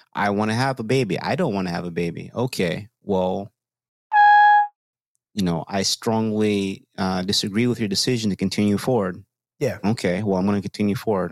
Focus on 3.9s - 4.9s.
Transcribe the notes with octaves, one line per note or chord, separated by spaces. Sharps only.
G#5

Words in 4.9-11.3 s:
you know, I strongly uh, disagree with your decision to continue forward. Yeah. Okay. Well, I'm going to continue forward.